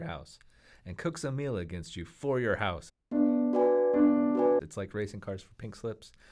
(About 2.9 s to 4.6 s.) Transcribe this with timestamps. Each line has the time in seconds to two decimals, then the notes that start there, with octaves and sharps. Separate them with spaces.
3.11 B3 D4
3.53 F#4 B4 D5 G#5
3.93 B3 D4
4.35 F#4 B4 D5 G#5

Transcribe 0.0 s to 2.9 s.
house and cooks a meal against you for your house.